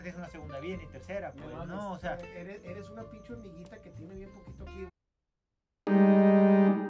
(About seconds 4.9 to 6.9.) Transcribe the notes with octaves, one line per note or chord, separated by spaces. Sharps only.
G3 G#3 D#4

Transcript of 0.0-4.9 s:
tienes una segunda vida ni tercera. Pues mames, no, o sea, Eres, eres una pinche hormiguita que tiene bien poquito aquí.